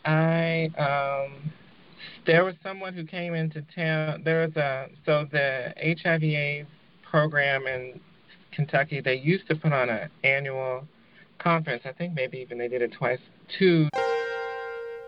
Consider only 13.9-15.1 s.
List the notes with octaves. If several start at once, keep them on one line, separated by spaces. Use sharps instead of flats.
A#4 C5 G5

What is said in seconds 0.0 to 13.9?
I um, there was someone who came into town. There was a so the HIV/AIDS program in Kentucky. They used to put on an annual conference. I think maybe even they did it twice, two